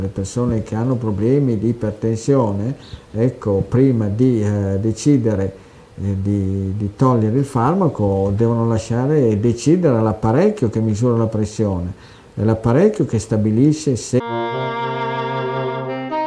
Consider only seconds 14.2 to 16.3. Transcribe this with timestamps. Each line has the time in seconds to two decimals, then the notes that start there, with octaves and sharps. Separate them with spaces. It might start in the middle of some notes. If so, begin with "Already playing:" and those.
Already playing: A#3
14.28 A#2
14.51 C3
14.74 C3
15.88 C4
16.10 D#4